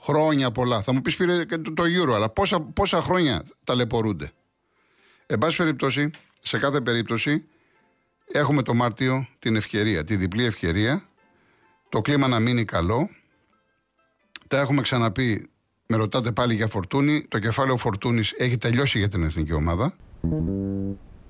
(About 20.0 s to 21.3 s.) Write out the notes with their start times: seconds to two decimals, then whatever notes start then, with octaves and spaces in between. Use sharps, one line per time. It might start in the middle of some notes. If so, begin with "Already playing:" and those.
20.24 E2
20.32 D#3
20.40 E2
20.47 G2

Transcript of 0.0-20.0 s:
Χρόνια πολλά. Θα μου πεις πήρε και το, το Euro, αλλά πόσα, πόσα χρόνια ταλαιπωρούνται. Εν πάση περιπτώσει, σε κάθε περίπτωση, έχουμε το Μάρτιο την ευκαιρία, τη διπλή ευκαιρία, το κλίμα να μείνει καλό. Τα έχουμε ξαναπεί με ρωτάτε πάλι για Φορτούνη. Το κεφάλαιο Φορτούνης έχει τελειώσει για την εθνική ομάδα.